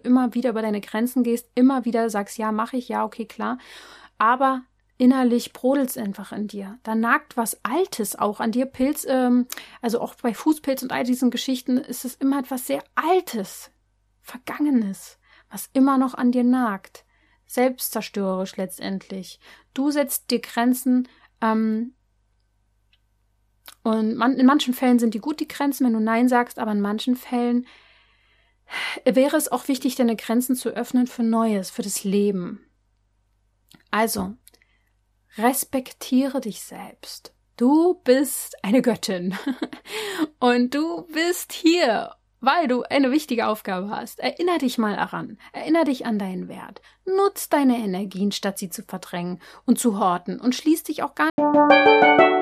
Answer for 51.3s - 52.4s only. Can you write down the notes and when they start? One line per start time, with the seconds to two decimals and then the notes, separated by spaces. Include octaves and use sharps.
51.38 D4
51.54 D4
51.70 C#5 G5
51.86 A4 G5
52.02 D4 F#5
52.19 F#4 E5